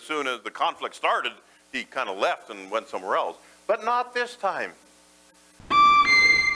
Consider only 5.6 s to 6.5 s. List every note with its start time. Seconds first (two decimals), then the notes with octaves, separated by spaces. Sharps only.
5.71 D6
6.08 C7